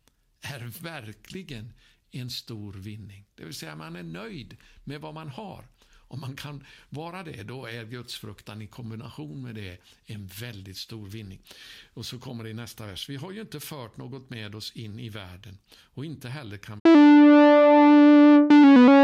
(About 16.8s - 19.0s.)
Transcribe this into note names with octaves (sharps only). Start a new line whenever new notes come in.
E4
D4
D4
C#4
B3
C#4